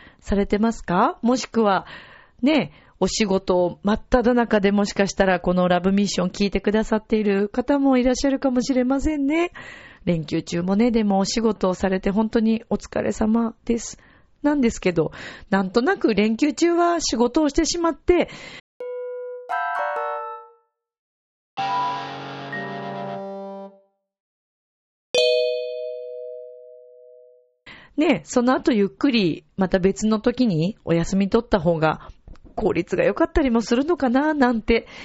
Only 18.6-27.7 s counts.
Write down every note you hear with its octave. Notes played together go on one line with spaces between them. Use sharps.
B4
F5 F#5 A5 B5 E6 G6
D5 F#5 A#5 C#6 F#6
A#4 A5 E6
C#3 A#3 A4 E5 G5 B5
G3 A#6
B4 D#5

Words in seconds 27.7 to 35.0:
ね、その後ゆっくりまた別の時にお休み取った方が効率が良かったりもするのかななんて、